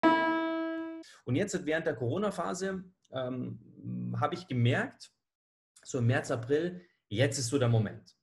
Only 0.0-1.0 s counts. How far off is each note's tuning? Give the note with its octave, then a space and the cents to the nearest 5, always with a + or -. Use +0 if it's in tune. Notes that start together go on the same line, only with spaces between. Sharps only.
E4 -20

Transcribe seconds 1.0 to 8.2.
Und jetzt während der Corona-Phase ähm, habe ich gemerkt, so im März, April, jetzt ist so der Moment.